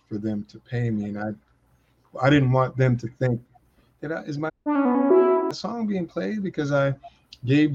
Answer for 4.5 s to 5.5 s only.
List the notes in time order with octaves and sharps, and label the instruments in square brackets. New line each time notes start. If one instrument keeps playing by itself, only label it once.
[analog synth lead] D4
C#4
B3
C#4
[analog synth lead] E4 [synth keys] F#4